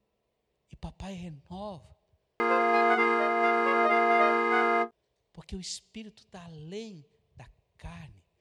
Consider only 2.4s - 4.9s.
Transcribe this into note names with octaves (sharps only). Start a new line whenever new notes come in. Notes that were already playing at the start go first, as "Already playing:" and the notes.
Already playing: A#3 F4 G#4
C5
G#5
F#5
A#3 F4 G#4 F5
D#5
F5
C#5
D#5
A#3 F4 G#4 F5
F5
D#5
F#5